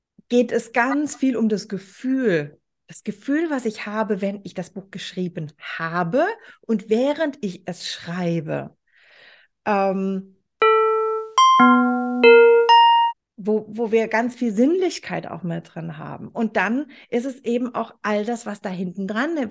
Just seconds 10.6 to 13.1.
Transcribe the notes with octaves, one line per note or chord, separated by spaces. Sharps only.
A4
C6
B3
A#4
A#5